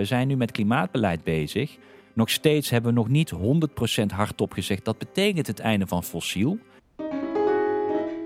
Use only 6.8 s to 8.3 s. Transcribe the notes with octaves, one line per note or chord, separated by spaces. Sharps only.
D#4
C#4
E4
G#4
F#4
D#4
E4